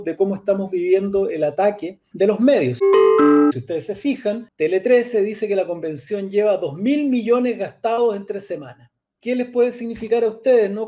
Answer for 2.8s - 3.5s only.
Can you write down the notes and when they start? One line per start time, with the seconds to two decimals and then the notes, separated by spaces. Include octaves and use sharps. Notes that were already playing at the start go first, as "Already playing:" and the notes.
Already playing: G4
2.93 A4 C6
3.18 D4 E6